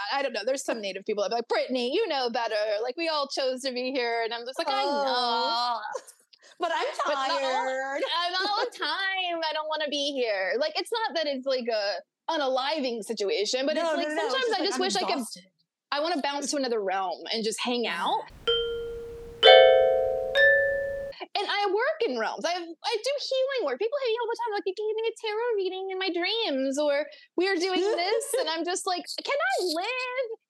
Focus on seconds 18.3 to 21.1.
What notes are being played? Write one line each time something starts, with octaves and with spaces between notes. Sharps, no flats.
A#4
A4 A#4 C5 D5 E5 F#5
C#5 A6